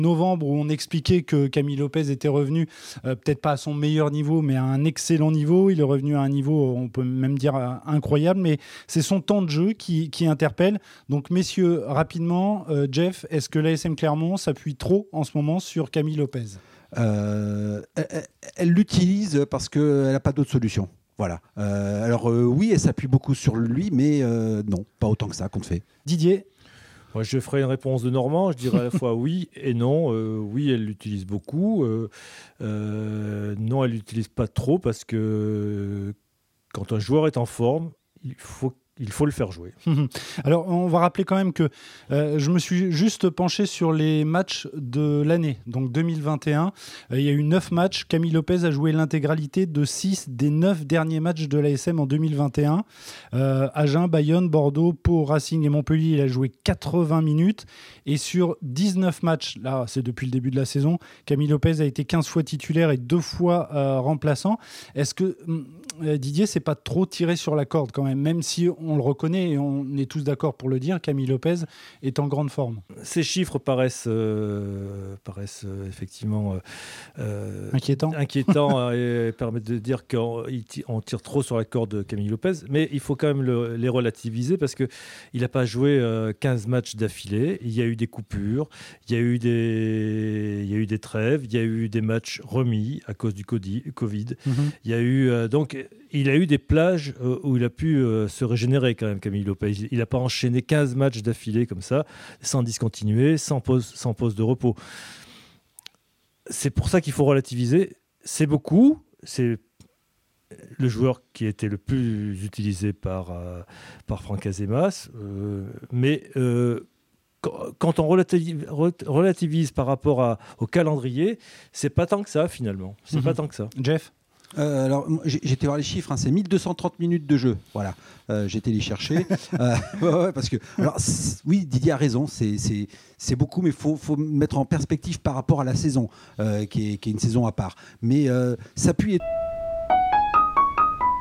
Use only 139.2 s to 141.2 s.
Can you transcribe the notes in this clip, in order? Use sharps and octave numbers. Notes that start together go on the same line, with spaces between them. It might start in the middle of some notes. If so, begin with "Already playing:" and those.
Already playing: E5
F#5
G#5
D#6
C#6
D#6
B5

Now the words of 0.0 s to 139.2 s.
novembre, où on expliquait que Camille Lopez était revenu, euh, peut-être pas à son meilleur niveau, mais à un excellent niveau, il est revenu à un niveau, on peut même dire euh, incroyable, mais c'est son temps de jeu qui, interpelle. Donc messieurs, rapidement, euh, Jeff, est-ce que la SM Clermont s'appuie trop en ce moment sur Camille Lopez? Euh, elle l'utilise parce qu'elle n'a pas d'autre solution. Voilà. Euh, alors euh, oui, elle s'appuie beaucoup sur lui, mais non, pas autant que ça, qu'on fait. Didier Moi, je ferai une réponse de Normand. Je dirais à la fois oui et non. oui, elle l'utilise beaucoup. non, elle l'utilise pas trop parce que quand un joueur est en forme, il faut il faut le faire jouer. Alors, on va rappeler quand même que euh, je me suis juste penché sur les matchs de l'année, donc 2021. Euh, il y a eu 9 matchs. Camille Lopez a joué l'intégralité de 6 des 9 derniers matchs de l'ASM en 2021. Euh, Agen, Bayonne, Bordeaux, Pau, Racing et Montpellier, il a joué 80 minutes. Et sur 19 matchs, là, c'est depuis le début de la saison, Camille Lopez a été 15 fois titulaire et 2 fois remplaçant. Est-ce que, hum, Didier, c'est pas trop tiré sur la corde quand même, même si on le reconnaît et on est tous d'accord pour le dire, Camille Lopez est en grande forme. Ces chiffres paraissent, euh, paraissent euh, effectivement euh, inquiétants, inquiétants et permettent de dire qu'on tire trop sur la corde de Camille Lopez, mais il faut quand même les relativiser parce qu'il n'a pas joué 15 matchs d'affilée, il y a eu des coupures, il y a eu des, il y a eu des trêves, il y a eu des matchs remis à cause du Covid, mhm. il y a eu donc il a eu des plages où il a pu se régénérer quand même, Camille Lopez. Il n'a pas enchaîné 15 matchs d'affilée comme ça, sans discontinuer, sans pause, sans pause de repos. C'est pour ça qu'il faut relativiser. C'est beaucoup. C'est le joueur qui était le plus utilisé par, euh, par Franck Azemas. Euh, mais euh, quand on relativise, par rapport à, au calendrier, c'est pas tant que ça finalement. C'est pas mhm. tant que ça. Jeff? Euh, alors, j'étais voir les chiffres, hein, c'est 1230 minutes de jeu. Voilà, euh, j'étais les chercher. Euh, parce que, alors, oui, Didier a raison, c'est beaucoup, mais il faut, faut, mettre en perspective par rapport à la saison, qui est, qui, est, une saison à part. Mais s'appuyer